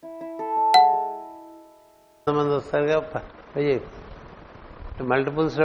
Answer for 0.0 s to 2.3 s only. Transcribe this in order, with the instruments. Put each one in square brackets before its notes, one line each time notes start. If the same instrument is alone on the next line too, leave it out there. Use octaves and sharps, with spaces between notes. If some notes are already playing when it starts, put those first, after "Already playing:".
[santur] E4
E4
A4
D#5
[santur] G#3 [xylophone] F#5
[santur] G#3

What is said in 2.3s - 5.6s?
మంది వస్తారుగా. మల్టిపుల్స్లో